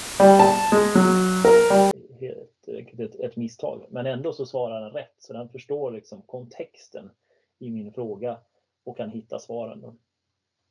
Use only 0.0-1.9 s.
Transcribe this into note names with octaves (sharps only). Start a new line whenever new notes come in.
G3
A5
G#3
F#3
A#4
G3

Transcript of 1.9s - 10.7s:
helt ett, ett misstag. Men ändå så svarar den rätt så den förstår liksom kontexten i min fråga och kan hitta svaren.